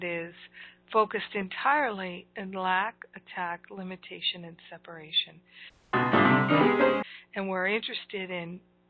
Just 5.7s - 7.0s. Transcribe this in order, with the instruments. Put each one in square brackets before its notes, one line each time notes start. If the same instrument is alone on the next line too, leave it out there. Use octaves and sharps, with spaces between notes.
[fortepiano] C#2 B2 [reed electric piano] C6
[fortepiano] G#2 A3 F4 [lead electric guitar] D3 [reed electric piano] G3
[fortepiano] C3
[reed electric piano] D#3 D4 F6 [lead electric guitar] D#4 B4
[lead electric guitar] G#3 [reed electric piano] B3 G4 G#4
[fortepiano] C#4 C5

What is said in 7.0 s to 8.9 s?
And we're interested in